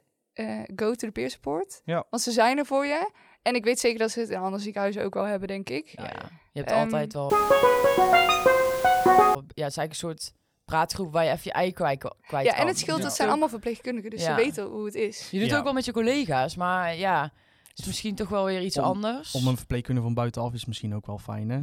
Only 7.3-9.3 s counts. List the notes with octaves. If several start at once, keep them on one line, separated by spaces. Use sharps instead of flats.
G#4
C#5
B4
C#5
F#4
F5
D#6
C5
F#5
F#4
G#4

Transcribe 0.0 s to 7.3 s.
eh, go to the peer support. Ja. Want ze zijn er voor je. En ik weet zeker dat ze het in andere ziekenhuizen ook wel hebben, denk ik. Ja, je hebt Ehm, altijd wel...